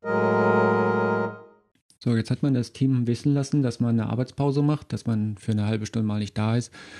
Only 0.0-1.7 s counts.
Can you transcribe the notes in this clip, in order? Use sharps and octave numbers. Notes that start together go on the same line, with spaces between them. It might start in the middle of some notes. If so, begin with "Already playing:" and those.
A2 F#3 G#3 A#4 D#5